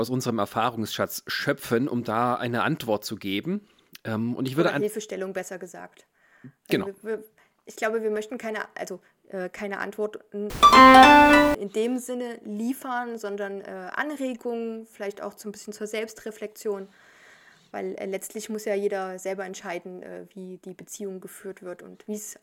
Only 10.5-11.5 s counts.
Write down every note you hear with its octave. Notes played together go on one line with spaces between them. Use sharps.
D6
C4 C6
G5
D4 A5
B5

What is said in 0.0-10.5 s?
aus unserem Erfahrungsschatz schöpfen, um da eine Antwort zu geben. Ähm, und ich würde Oder Hilfestellung besser gesagt. Genau. Also wir, ich glaube, wir möchten keine, also äh, keine Antworten